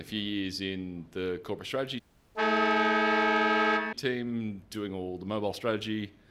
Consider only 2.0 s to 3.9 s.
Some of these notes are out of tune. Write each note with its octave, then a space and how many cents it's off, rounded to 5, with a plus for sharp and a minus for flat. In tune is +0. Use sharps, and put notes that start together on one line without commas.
A3 +0 D#4 +45 G#4 +25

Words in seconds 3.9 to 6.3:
team, doing all the mobile strategy